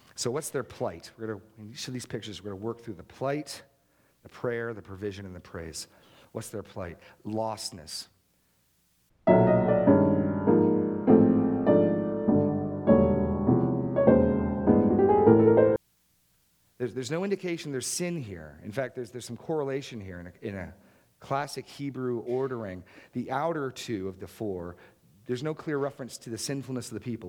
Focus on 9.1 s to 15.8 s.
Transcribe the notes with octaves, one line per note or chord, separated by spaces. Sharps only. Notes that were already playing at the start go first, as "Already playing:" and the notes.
B1 A#2 F#3 E5
D#5
D5
G2 D#3 G#3 C#4
G#2 F3 A#3 D#4
A1 G#2 F3 A3 C4
G#2 F3 A3 D4 D5
G#1 G2 D3
E1 D#2 D3 G3 C#5
E2 C3 F3
C#5
E1 D#2 C#3 C5
A1 G2 E3 G#3 B3
F#4
G4
G#4
A4
A1 A2 E3 A#4
A4
A#4
C5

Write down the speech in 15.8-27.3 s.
There's, there's no indication there's sin here. In fact, there's, there's some correlation here in a, in a classic Hebrew ordering. The outer two of the four, there's no clear reference to the sinfulness of the people.